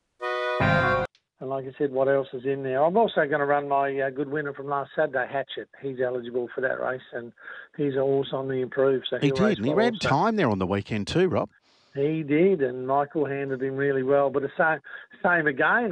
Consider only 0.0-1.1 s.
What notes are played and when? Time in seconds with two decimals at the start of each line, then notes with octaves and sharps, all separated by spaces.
0.22 F#4 B4 D#5
0.60 G#1 C3 G3 C5 F5 G5
0.84 F#4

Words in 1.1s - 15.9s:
and like I said, what else is in there? I'm also going to run my uh, good winner from last Saturday, Hatchet. He's eligible for that race, and he's a horse on the improve. So he did, and he ran also. time there on the weekend too, Rob. He did, and Michael handled him really well. But the same, same again.